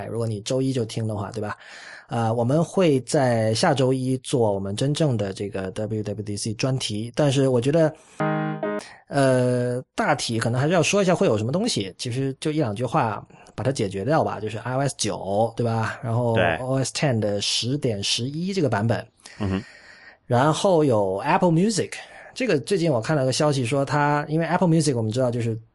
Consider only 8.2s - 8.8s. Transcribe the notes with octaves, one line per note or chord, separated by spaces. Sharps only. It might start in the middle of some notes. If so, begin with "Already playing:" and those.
Already playing: D#3 G#3 D#4 G#4
G#3 D#4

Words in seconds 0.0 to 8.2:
如果你周一就听的话，对吧？啊，我们会在下周一做我们真正的这个 WWDC 专题，但是我觉得，